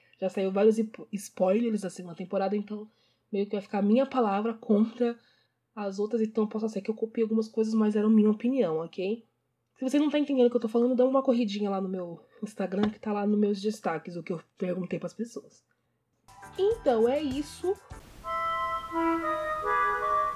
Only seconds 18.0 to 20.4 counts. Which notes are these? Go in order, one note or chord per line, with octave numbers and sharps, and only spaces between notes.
E5 C6 E6
E4 B5 F6
D#5 D#6
G#4 B4 D6
D#5 C#6 D6